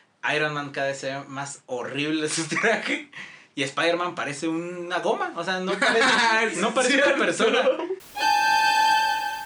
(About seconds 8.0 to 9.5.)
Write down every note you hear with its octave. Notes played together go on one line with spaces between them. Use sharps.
G#5 A5 G6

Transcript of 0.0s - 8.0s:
Iron Man cada vez se ve más horrible su traje. Y Spider-Man parece una goma. O sea, no parece, no parece una persona.